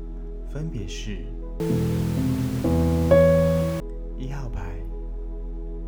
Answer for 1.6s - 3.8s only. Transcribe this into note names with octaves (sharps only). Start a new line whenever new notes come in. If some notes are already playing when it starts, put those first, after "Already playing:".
Already playing: E3 A4
E1
C3
E2
E3 C#5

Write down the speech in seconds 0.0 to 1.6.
分别是